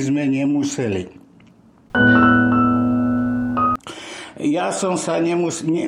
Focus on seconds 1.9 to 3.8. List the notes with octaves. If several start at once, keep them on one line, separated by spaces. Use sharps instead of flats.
A2 G#3 B3 F#6
E6
F#6
E6
D#6